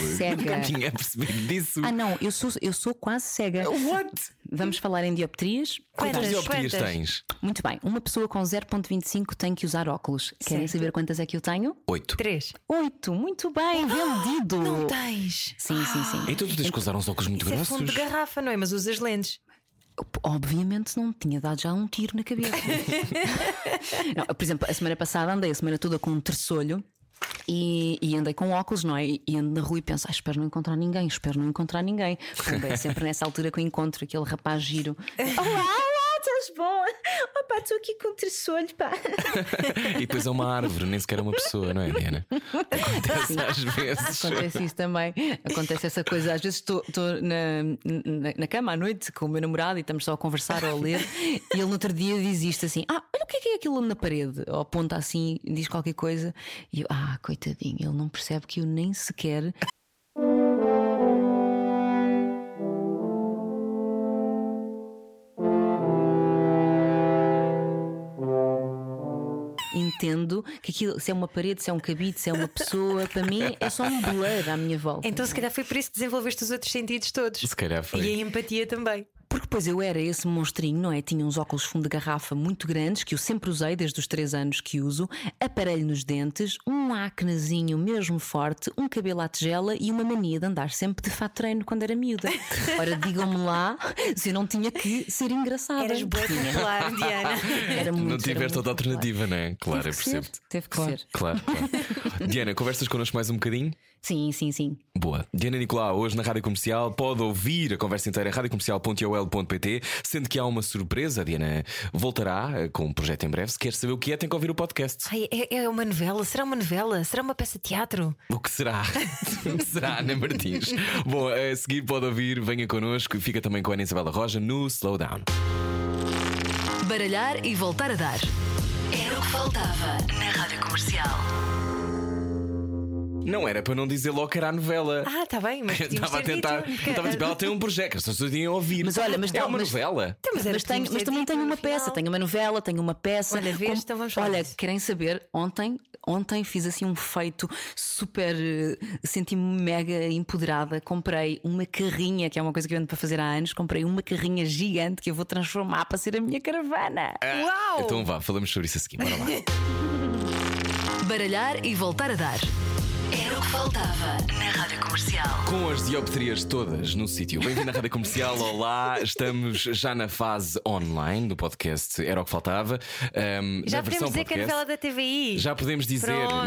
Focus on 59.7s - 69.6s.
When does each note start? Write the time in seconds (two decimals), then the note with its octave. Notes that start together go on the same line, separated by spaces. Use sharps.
60.16 B3 D4
60.56 A3 C4
60.96 G3 B3
62.57 E3 G3
62.97 F3 A3
63.37 A3 C4
65.38 F3 A3
65.78 C3 E3
68.18 C3
68.58 C3
68.97 B2 D3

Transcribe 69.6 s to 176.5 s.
entendo que aquilo, se é uma parede, se é um cabide, se é uma pessoa. Para mim é só um blur à minha volta. Então, se calhar foi por isso que desenvolveste os outros sentidos todos. Se calhar foi. E a empatia também. Porque depois eu era esse monstrinho, não é? Tinha uns óculos fundo de garrafa muito grandes, que eu sempre usei desde os 3 anos que uso, aparelho nos dentes, um acnezinho mesmo forte, um cabelo à tigela e uma mania de andar sempre de fato treino quando era miúda. Ora, digam-me lá se eu não tinha que ser engraçada. Eras boa Tinha. popular, Diana. Era muito, Não era tiveste muito outra alternativa, não é? Claro, eu Teve percebo. Teve que Claro, ser. claro, claro. Diana, conversas connosco mais um bocadinho? Sim, sim, sim. Boa. Diana Nicolau, hoje na Rádio Comercial, pode ouvir a conversa inteira em radiocomercial.ol.pt, sendo que há uma surpresa. A Diana voltará eh, com um projeto em breve. Se quer saber o que é, tem que ouvir o podcast. Ai, é, é uma novela? Será uma novela? Será uma peça de teatro? O que será? o que será, Ana Martins? Bom, a seguir pode ouvir, venha connosco e fica também com a Ana Isabela Roja no Slowdown. Baralhar e voltar a dar. Era o que faltava na Rádio Comercial. Não era para não dizer logo que era a novela. Ah, está bem, mas Estava a tentar. dito. Estava tipo, ela tem um projeto, as pessoas iam ouvir. Mas olha, mas é não, uma mas- novela. Então, mas era Mas, tenho, mas também tenho no uma peça, tenho uma novela, tenho uma peça. Olha, vês? Então vamos falar Olha, querem saber? Ontem, ontem fiz assim um feito super. eh, Senti-me mega empoderada. Comprei uma carrinha, que é uma coisa que eu ando para fazer há anos. Comprei uma carrinha gigante que eu vou transformar para ser a minha caravana. Uau! Então vá, falamos sobre isso a seguir. Bora lá. Baralhar e voltar a dar. Era o que faltava na Rádio Comercial. Com as dioptrias todas no sítio. Bem-vindo à Rádio Comercial. Olá, estamos já na fase online do podcast Era o que Faltava. Ahm, Já na versão podemos dizer que é a podcast. novela da TVI. Já podemos dizer, Pronto.